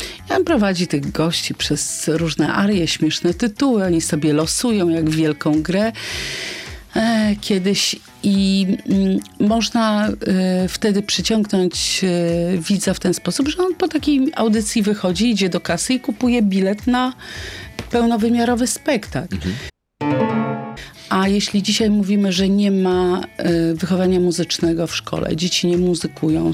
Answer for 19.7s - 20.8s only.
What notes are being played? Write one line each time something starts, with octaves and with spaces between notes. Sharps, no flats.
D3
C3
A3
C#3